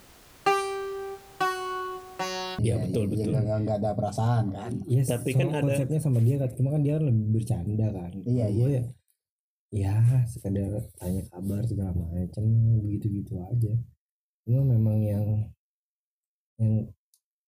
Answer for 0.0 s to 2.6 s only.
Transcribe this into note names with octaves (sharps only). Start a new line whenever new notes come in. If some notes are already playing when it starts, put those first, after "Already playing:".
G4
F#4
F#3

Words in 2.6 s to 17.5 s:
Iya, betul, iya, betul. nggak nggak ada perasaan kan Iya, Tapi kan ada- konsepnya sama dia kan, cuma kan dia lebih bercanda kan. Iya, Kalau gue ya, ya sekedar tanya kabar segala macam begitu-gitu aja. Cuma memang yang yang